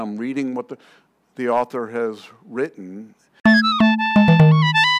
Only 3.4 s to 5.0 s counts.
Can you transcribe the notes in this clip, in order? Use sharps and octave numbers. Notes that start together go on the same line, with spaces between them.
A3 A6
G#6
E6
D#6
A3 A5
A5
G#3
E3
D#3
C#6
B5
A5
B5